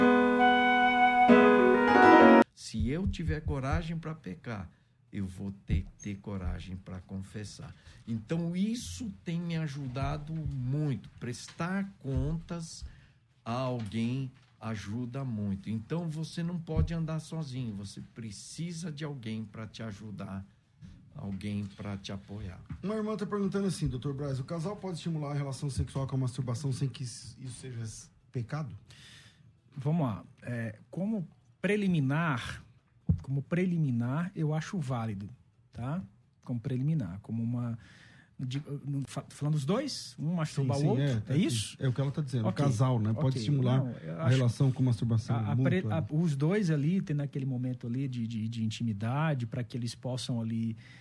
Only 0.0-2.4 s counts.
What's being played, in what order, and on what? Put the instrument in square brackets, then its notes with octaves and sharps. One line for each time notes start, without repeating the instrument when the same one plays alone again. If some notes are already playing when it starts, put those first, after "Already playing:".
Already playing: [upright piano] G#3 B3
[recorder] F#5
[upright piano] G#3 B3 [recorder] E5
[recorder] G#4
F#4
A#4
[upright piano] G#4
F#4
E4
D#4
A#3 C#4